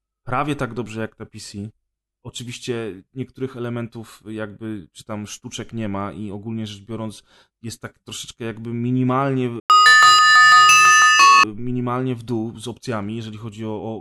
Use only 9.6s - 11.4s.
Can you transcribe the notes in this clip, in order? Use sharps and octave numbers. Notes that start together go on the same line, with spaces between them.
D#6
A6
D#6
D#6
D#6
D#6
E7
D#6
D#6
C#6